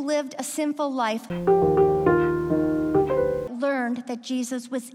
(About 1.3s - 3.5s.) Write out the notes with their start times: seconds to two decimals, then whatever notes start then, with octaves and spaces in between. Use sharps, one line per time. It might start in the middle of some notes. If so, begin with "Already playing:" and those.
Already playing: F3
1.47 G4
1.62 D#2
1.77 G4
2.06 D#2 F4
2.50 D#3
2.95 D2 G4
3.10 C5
3.17 B4